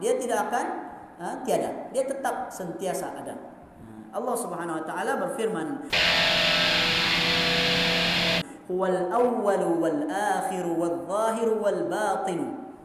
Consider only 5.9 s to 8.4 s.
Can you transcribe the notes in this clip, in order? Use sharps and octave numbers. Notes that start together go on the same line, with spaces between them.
F2 E3